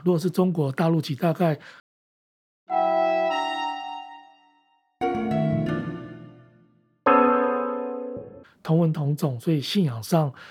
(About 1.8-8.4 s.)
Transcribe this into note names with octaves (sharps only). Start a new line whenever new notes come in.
F#3 E4 E5 F#5 G5
D4 A#5
C#4 F4 A#4 F#5
A3 C#4
D#3 E5
B2 F3
E3 D4 F4
B3 C#4 G#4 A4 C5